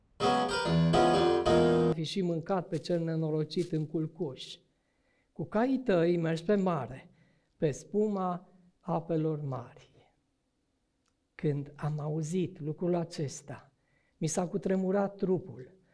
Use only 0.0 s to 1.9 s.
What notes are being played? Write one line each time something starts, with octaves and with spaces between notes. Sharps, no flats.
C#3 F#3 G#3 B3 C#4
G4 A#4 B4
E2 D4
C#3 E3 F3 G#3 B3 C#4
F2 D3 G3
E2 A#2 G#3 A#3 D#4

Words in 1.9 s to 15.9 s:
fi și mâncat pe cel nenorocit în culcuș. Cu caii tăi mergi pe mare, pe spuma apelor mari. Când am auzit lucrul acesta, mi s-a cutremurat trupul.